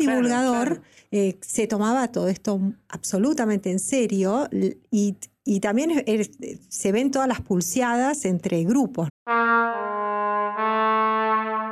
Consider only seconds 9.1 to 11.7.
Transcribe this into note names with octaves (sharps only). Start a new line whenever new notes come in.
A#3
G#3
A3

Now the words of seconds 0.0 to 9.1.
divulgador, claro. eh, se tomaba todo esto absolutamente en serio y, y también se ven todas las pulseadas entre grupos,